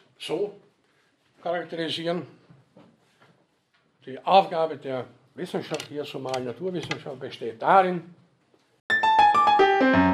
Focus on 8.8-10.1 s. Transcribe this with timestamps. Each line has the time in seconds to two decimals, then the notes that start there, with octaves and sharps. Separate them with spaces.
8.90 A6
9.03 A5
9.19 G#5
9.35 D6
9.47 G#5
9.59 G4
9.80 C4
9.93 F#2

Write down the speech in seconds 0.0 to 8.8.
so charakterisieren. Die Aufgabe der Wissenschaft, hier zumal Naturwissenschaft, besteht darin,